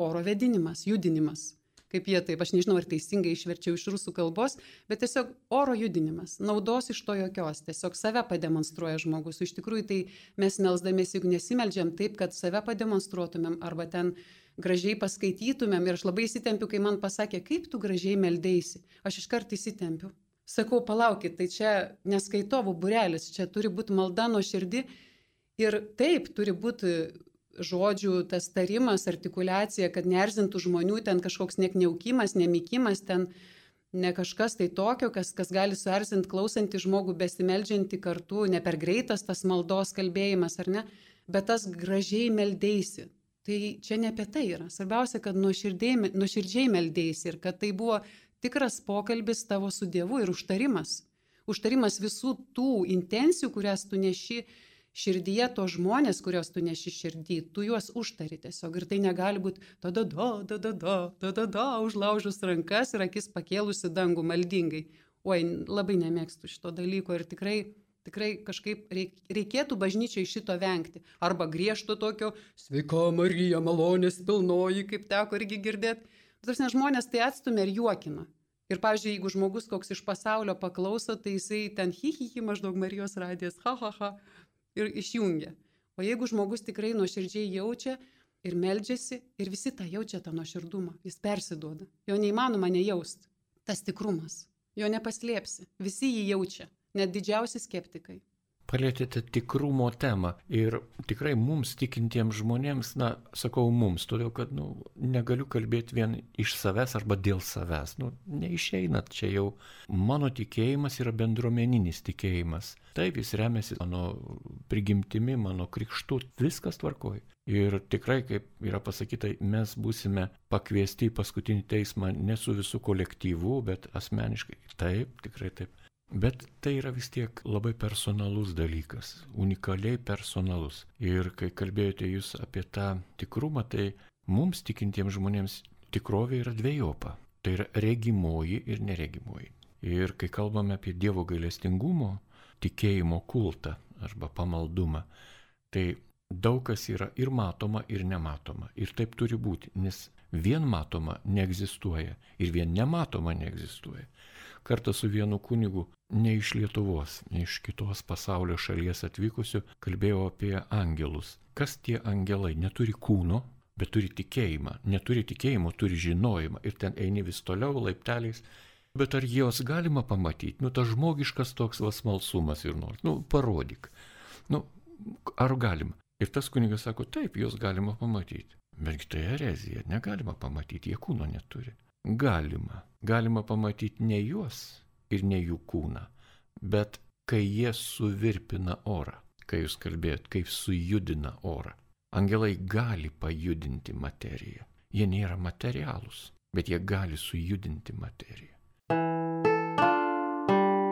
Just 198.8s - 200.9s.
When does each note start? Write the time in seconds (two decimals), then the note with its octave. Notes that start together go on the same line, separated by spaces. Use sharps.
198.90 E3
199.45 A4
199.78 D4 F4
200.49 G3